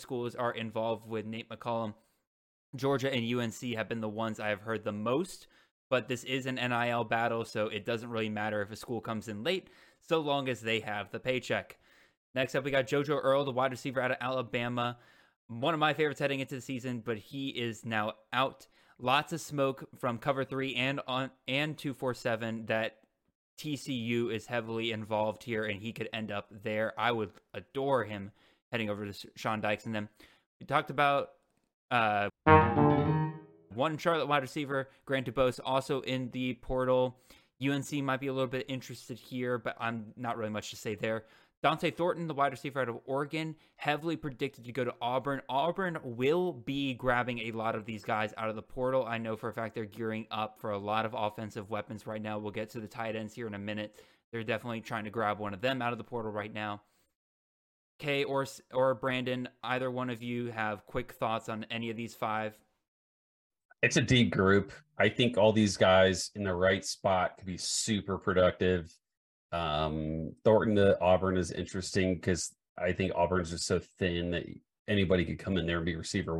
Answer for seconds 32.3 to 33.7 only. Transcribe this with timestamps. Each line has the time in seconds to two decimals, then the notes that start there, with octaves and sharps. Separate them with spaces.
32.47 G2 D#3
32.61 A#2
32.76 A#2 D3
32.90 C3
32.98 D3
33.05 D#3